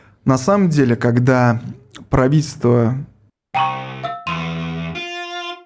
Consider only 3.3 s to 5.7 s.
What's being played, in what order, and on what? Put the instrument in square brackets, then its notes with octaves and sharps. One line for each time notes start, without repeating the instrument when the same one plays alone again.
[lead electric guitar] C2 [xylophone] G5 A#5 C#6
[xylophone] F5 E6
[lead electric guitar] E2 [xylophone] C6 D#7 F7
[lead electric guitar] F4